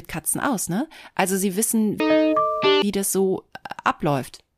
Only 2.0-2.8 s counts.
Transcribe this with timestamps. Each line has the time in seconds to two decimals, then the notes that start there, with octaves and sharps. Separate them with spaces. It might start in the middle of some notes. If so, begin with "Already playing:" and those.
Already playing: D#4 A4
2.10 D#5
2.37 D6
2.64 D4 G4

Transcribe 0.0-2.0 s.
mit Katzen aus, ne? Also sie wissen,